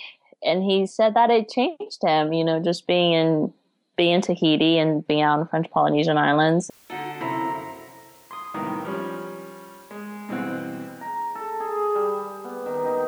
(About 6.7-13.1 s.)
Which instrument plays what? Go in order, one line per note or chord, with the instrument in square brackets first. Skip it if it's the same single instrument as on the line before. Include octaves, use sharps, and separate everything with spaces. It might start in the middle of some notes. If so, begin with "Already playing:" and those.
[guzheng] D3 A4 [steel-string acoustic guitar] D#4 F#4 F#5
[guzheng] F#2 F3 [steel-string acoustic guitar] C3 [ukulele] E4 [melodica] A#5
[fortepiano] C6 D#6
C2 A2 D#3 B3 A#5 D#6
F3 G3 C#4
G#3
G2 B2 E3 C4 F#5
[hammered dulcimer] A#5
A4
G#4
G3
B3
D#3
D#4